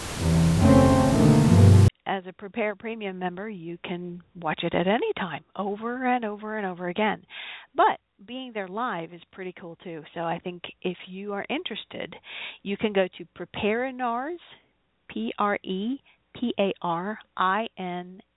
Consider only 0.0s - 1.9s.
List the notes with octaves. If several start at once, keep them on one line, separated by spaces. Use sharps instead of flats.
E2 C3
F#1 D#2 A2 A3 C4 C#4
B2 D3 D#3 A3 A#3
G2 B2 F3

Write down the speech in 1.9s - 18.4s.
as a prepare premium member you can watch it at any time over and over and over again. But being there live is pretty cool too. So i think if you are interested you can go to preparinars p r e p a r i n